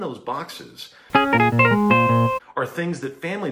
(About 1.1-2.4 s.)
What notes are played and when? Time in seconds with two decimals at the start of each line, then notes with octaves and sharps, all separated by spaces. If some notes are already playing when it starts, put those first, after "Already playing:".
1.15 C#4 G#4
1.33 A#2 A#4
1.40 G#4
1.52 A#2
1.59 C5
1.65 A#4
1.71 G#3
1.90 A#2 C5
2.09 A#2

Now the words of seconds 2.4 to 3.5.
are things that family